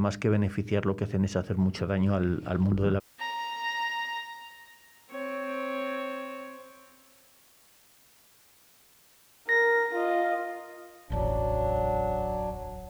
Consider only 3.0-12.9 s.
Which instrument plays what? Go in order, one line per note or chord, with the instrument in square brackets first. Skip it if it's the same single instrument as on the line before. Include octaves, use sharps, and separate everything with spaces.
[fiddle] A#5
[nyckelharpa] C4 C#5
[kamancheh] A#4 [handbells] A#6
[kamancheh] F4 D#5
[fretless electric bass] D1 A1 E2 [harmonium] F#3 D4